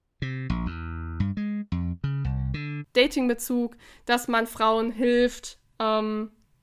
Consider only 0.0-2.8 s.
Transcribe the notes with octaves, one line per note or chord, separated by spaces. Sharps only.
C3
A#1
E2
G2
G#3
F2
C#3
C2
D3